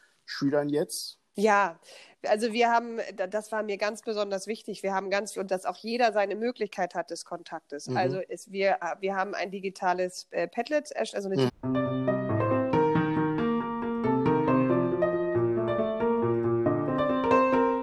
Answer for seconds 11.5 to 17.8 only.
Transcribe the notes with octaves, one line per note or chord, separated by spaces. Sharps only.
C3
D5
C3
G3 D#5
A2
C5
C4
D#3 A#4
D#3
D#3
A#3
A#3
A#3
C3 A4
D#3 A#4
C3 C5
F3 D5
F3
D#5
F3
A#2
A3
D5
A3
A#3 A#4
A#2
A#2
D3 D#5
C4
D5
C4
A#4
C4 C5
C4 A#4